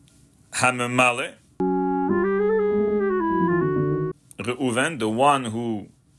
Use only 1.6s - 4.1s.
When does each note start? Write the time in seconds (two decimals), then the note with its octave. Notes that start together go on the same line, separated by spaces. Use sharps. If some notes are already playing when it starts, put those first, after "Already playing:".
Already playing: F#3 C#4
2.09 G3 F4
2.24 G4
2.39 G#4
2.49 A4
2.59 G#4
2.70 G#3
2.78 A3
2.87 G#3
3.00 G4
3.10 F#4
3.20 E4
3.29 F#3
3.39 F3
3.49 E3 F4
3.61 D3 F#4
3.76 D3
3.90 D#3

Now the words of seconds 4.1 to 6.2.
Reuven, the one who